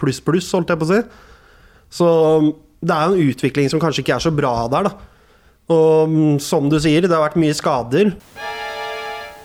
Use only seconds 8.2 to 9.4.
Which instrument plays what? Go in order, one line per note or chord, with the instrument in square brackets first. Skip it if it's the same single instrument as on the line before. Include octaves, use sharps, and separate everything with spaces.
[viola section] A4 D5 E5 F5 G#5 A#5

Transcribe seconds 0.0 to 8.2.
Pluss, pluss, holdt jeg på å si. Så det er jo en utvikling som kanskje ikke er så bra der, da. Og mm, som du sier, det har vært mye skader.